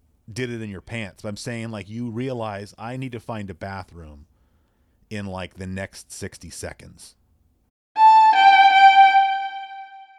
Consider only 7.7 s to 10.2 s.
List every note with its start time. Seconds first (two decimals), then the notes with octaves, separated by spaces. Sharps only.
7.97 A5
8.35 G5
8.73 G5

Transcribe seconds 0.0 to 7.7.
did it in your pants. I'm saying like you realize I need to find a bathroom in like the next 60 seconds.